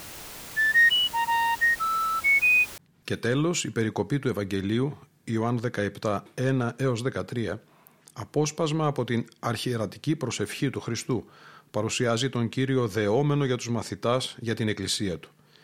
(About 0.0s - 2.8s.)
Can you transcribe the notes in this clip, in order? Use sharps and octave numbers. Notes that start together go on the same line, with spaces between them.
A6
A#6
F#7
A#5
A#5
A#6
E6
C#7
D#7